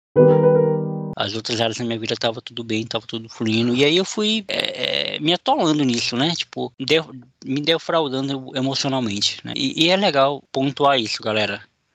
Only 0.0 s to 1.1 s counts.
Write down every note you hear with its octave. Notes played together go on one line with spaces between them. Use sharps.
D#3 G3 B3 G4 B4
A#4
B4
A#4